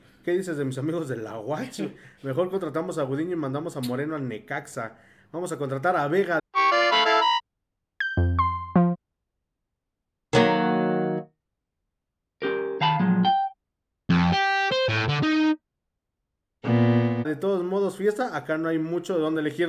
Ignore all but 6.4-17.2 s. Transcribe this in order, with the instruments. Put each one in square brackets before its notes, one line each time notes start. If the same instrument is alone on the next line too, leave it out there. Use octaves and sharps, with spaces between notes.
[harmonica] G4 C#6
F4 D5
A3 F5 B5
E4 A4 F5
A#5 B5
[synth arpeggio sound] G6
F2
C6
F3
[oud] D#3 F#3 A#3
[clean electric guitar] C#4 G4 A#4
D#3 F5 A5 B5
A#2 F3 F#3 G#3
G5
[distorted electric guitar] F2
G4
C5
A2
D3
D#4
[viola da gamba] A#2 B3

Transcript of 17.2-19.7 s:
De todos modos, fiesta. Acá no hay mucho de dónde elegir.